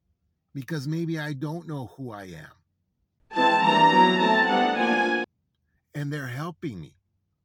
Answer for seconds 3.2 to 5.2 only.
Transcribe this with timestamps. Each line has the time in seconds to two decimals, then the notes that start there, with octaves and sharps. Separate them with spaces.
3.35 E3 G#3 C4 A5
3.63 E3 G3 A#3 D4 A#5
3.92 F#3 B3 E4
4.20 A3 C4 E4 A5
4.48 G3 B3 D4 F#5
4.77 F3 A#3 D4 F4 G#5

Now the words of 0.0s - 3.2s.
because maybe I don't know who I am.